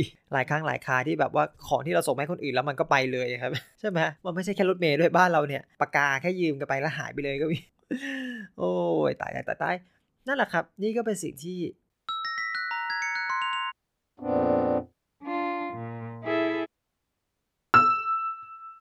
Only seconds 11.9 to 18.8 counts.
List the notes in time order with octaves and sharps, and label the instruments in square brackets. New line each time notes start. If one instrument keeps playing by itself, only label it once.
[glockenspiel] E6
A#6
B6
F#6
A#5
G#6
C#7
F#6
C6
F7
F7
[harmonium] F2 A#2 B3 C4 D4
[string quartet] D4 F4
A#2
E4 G#4 A4 E5
[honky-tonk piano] E6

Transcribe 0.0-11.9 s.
หลายครั้งหลายคาที่แบบว่าของที่เราส่งให้คนอื่นแล้วมันก็ไปเลยครับใช่ไหมมันไม่ใช่แค่รถเมล์ด้วยบ้านเราเนี่ยปากกาแค่ยืมกันไปแล้วหายไปเลยก็มีโอ้ยตายตายตายตายนั่นแหละครับ นี่ก็เป็นสิ่งที่